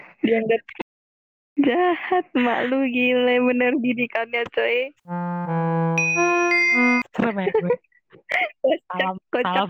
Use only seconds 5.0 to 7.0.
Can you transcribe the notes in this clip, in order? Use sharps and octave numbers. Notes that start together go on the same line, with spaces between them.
F3
E3
D#7
F4
C7
B3